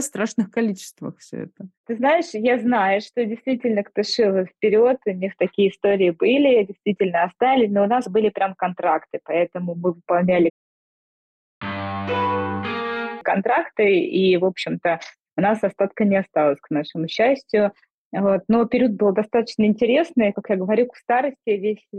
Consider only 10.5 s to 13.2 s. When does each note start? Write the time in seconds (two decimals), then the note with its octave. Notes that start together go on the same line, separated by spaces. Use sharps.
11.63 G2
12.08 F#4 A4 B4
12.65 A#3 G#4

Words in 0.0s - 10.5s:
страшных количествах все это. Ты знаешь, я знаю, что действительно кто шил вперед, у них такие истории были, действительно остались, но у нас были прям контракты, поэтому мы выполняли